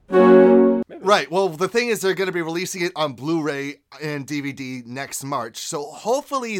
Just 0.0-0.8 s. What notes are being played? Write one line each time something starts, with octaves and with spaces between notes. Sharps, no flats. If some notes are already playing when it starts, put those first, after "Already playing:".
F#3 A#3 C#4 F#4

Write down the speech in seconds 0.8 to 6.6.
Right. Well, the thing is, they're going to be releasing it on Blu-ray and DVD next March, so hopefully